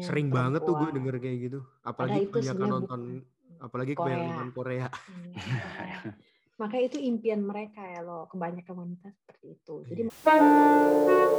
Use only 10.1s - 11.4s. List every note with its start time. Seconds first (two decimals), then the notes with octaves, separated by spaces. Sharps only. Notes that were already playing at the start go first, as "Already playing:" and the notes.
10.26 D#4
10.38 F#2 D3 F3 D4
11.08 F#4